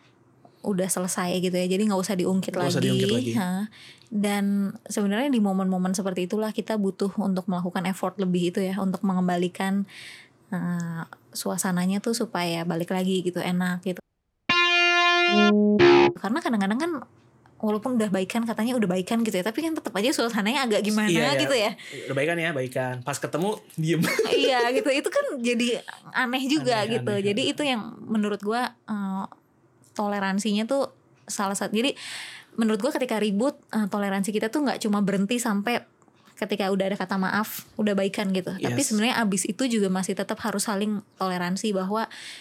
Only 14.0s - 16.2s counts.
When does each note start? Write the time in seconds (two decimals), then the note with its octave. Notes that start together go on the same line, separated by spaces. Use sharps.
14.50 F4
15.31 G#3
15.80 C#2 F4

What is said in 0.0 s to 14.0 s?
udah selesai gitu ya. Jadi nggak usah diungkit Nggak lagi, usah diungkit lagi. ha. dan sebenarnya di momen-momen seperti itulah kita butuh untuk melakukan effort lebih itu ya untuk mengembalikan eh, suasananya tuh supaya balik lagi gitu enak gitu.